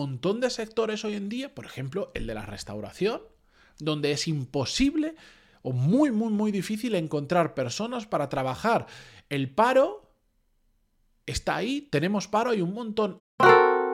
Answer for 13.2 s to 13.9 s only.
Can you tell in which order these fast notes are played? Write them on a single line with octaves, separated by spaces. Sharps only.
C4 F#4 A#4 A4